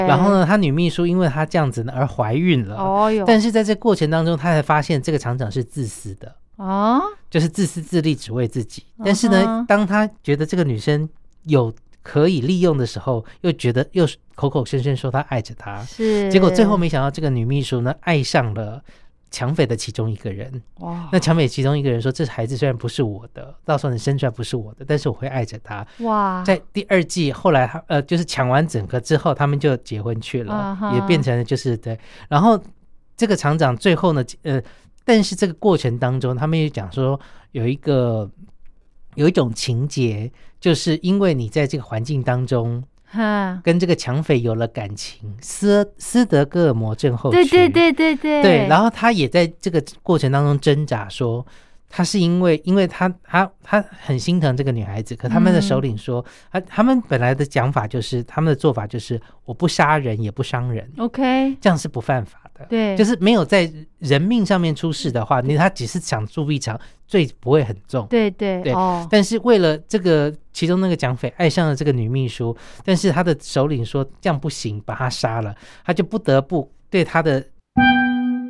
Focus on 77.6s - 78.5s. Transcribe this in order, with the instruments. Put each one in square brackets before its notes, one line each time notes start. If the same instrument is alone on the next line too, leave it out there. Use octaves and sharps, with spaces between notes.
[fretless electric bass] B3 [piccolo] G5